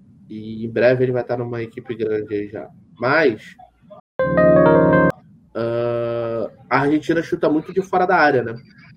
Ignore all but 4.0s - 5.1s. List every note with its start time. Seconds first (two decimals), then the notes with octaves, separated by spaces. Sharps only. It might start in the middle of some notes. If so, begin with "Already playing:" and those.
4.19 D#2 C#3 F3 C5
4.37 D#5
4.56 C#5
4.66 A#4
4.75 C5
4.93 C5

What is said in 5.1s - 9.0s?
uh, a Argentina chuta muito de fora da área, né?